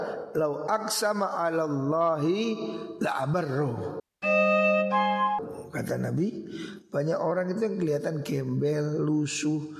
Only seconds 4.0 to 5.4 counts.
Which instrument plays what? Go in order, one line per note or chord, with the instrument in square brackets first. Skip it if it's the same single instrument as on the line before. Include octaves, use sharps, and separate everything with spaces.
[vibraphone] G3 C5 [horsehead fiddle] D#5 [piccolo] E7
[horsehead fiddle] G#5 [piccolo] C6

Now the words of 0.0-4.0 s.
lau aksama alallahi la abarro.